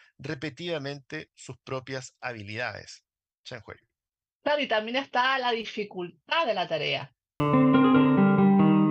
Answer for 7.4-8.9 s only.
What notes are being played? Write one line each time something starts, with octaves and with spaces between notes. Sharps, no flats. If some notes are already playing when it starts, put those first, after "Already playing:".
Already playing: D3
C4
C4 A#4
G#4
D3 A#4
G3
G3
D#3